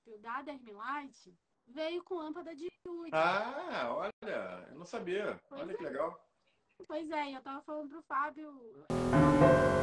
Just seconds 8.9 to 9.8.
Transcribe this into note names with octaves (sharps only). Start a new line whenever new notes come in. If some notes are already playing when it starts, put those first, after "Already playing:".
Already playing: E1
D#2 D3
F#1 C5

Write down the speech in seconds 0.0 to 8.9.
da Dermilite veio com lâmpada de luz. Ah, olha, eu não sabia. Pois olha é. que legal. Pois é, eu tava falando pro Fábio.